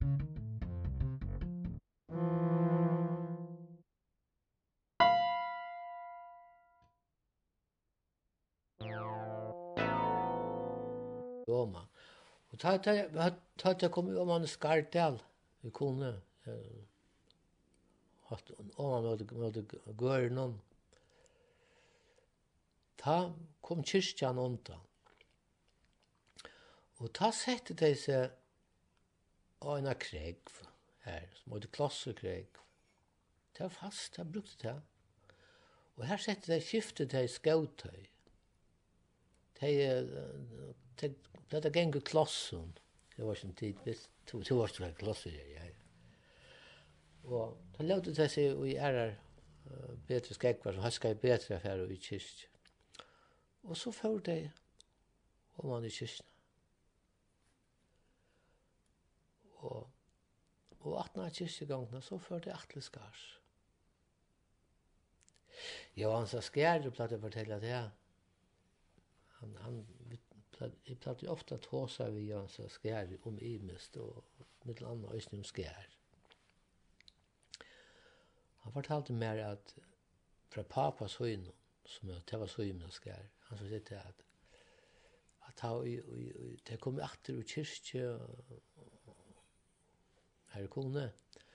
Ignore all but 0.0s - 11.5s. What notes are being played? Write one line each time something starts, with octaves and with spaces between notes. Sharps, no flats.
C#3
D#3
A2
F2
C2
C3
F#1
F3
D1
E3 F3
F5 B5
A2 F3
A1 B3 F#4 A4 B4 E5 A#5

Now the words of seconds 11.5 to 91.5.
Åma. Og ta til jeg kom i Åma en skartel i kone. eh, hatt Åma med, med noen. Ta kom kyrkjan undan. Og ta sette de seg av en kregv her, som heter klossekreg. Det var fast, jeg brukte det. Og her sette de skiftet til skautøy. Det er det er gengde klossen. Det var ikke tid. To, to var ikke klosser, ja, Og da løte det seg i ærer uh, bedre skegvar, som haska i bedre affære i kyrkje. Og så får de om han i kyrkje. Og, og 18 av kyrkjegangene så får de atliskars. Ja, han sa skär platt å fortelle det. Han han vi platta ofta tåsa vi han sa skjær om imest och med andra om skär. Han fortalte mer att fra papas søgn, som jeg teva søgn med skjær, han sa til at at han kom atter ur kyrkje her kone,